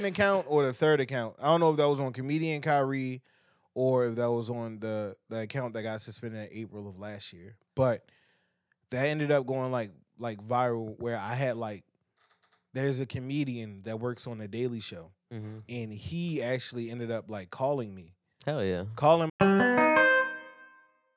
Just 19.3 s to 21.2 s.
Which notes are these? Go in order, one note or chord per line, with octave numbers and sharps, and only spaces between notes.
G3
B3
D#4
C5